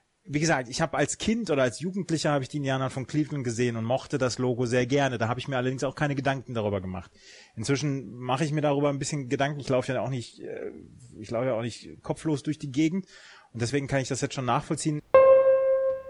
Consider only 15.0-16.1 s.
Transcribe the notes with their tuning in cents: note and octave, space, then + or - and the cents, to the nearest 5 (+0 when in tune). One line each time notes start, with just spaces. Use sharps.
C5 +25